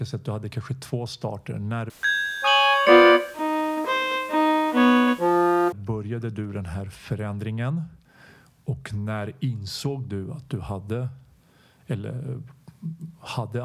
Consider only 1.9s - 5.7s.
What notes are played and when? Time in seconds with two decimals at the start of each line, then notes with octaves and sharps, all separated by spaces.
2.03 G6 G#6
2.44 C#5 G#5 D#6 G6 F#7
2.87 B3 F4 C5 D5 C#7
3.36 D#4
3.86 C5
4.31 D#4
4.74 B3 C#5
5.19 F3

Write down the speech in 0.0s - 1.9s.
kan säga att du hade kanske två starter. När